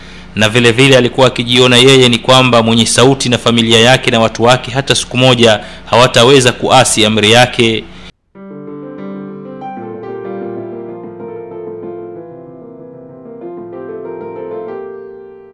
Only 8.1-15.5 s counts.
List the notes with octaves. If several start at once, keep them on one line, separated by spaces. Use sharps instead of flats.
G3
D3
D3
C4
G3
D3
D3
C4
G3 G5
A#2
A4
A#2
G4
A#3
G3 F4
A#2
A#2 E4
A#3
F3 F4
A2
A2 A#4
A4
A3 A#4
F3 A4
A2
A2 F4
A3
E3
C3
C3
A#3
E3
C3
C3
A#3
F3 F4
A2
C4 G4
A3
F3 A#4
A2 A#4
C4 A4
A3 F4
A#3 G4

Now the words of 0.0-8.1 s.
na vile vile alikuwa akijiona yeye ni kwamba mwenye sauti na familia yake na watu wake hata siku moja hawataweza kuasi amri yake.